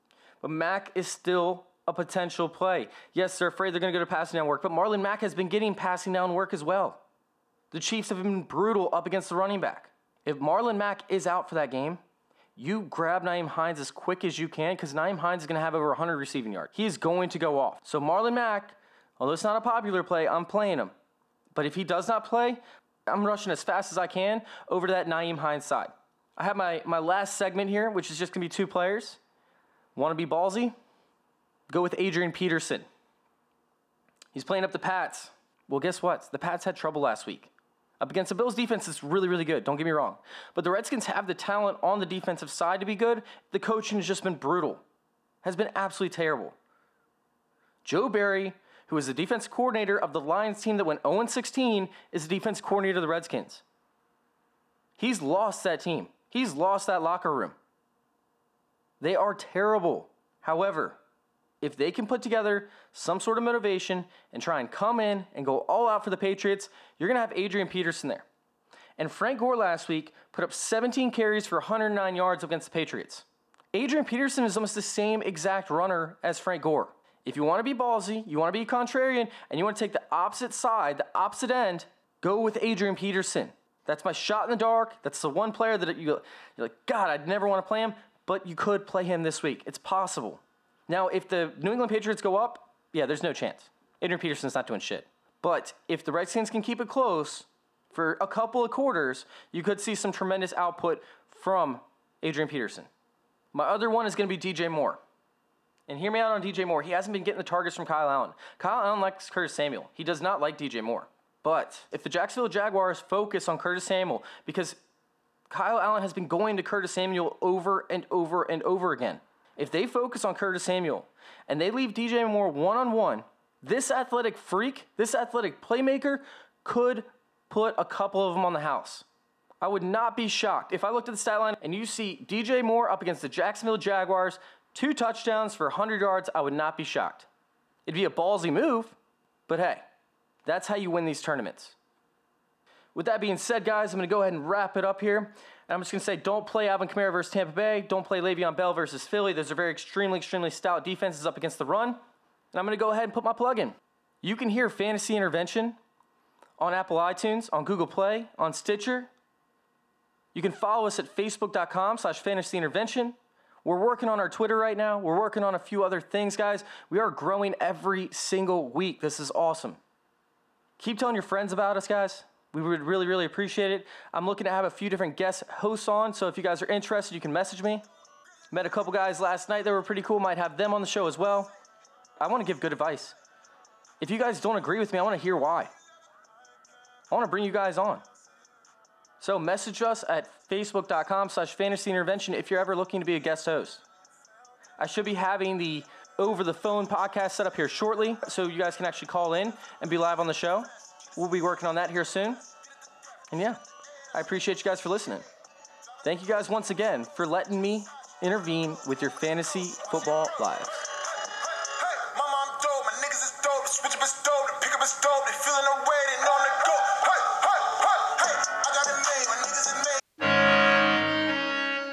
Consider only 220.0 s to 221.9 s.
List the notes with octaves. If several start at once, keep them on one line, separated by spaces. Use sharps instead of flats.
G#2 D#3 G#3 C#4 C#5
D#4 D#5
C#4 C#5